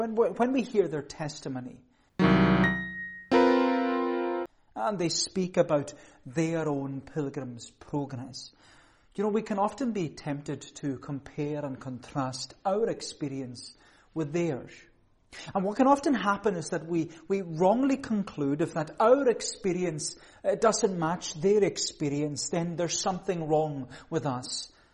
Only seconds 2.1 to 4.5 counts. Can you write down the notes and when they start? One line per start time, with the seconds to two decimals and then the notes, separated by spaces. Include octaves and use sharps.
2.19 C2 D#3 F#3
2.64 A#6
3.31 C4 F4 A#4 B4